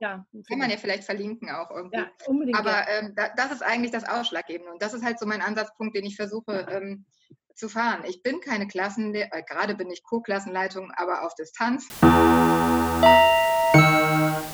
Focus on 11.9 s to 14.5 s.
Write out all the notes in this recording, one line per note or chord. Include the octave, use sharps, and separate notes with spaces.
E2
E5 A#5
D#3 E6 C#7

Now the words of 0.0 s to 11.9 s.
Ja, Kann man ja vielleicht verlinken auch irgendwie. Ja, unbedingt. Aber ähm, das ist eigentlich das Ausschlaggebende. Und das ist halt so mein Ansatzpunkt, den ich versuche ähm, zu fahren. Ich bin keine Klassenlehrerin, äh, gerade bin ich Co-Klassenleitung, aber auf Distanz.